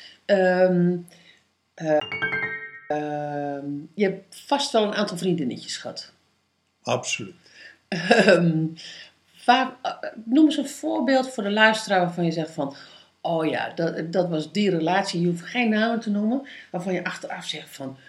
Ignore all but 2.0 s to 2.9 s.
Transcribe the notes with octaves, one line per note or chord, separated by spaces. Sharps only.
F7
C#7
G6
C7
A#6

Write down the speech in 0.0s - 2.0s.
Ehm,